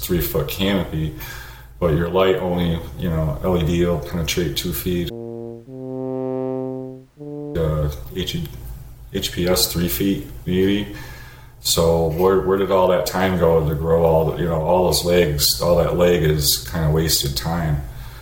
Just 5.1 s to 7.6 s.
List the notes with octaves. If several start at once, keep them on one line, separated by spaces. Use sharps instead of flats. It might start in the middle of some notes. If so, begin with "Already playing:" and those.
Already playing: A#2
C3
D3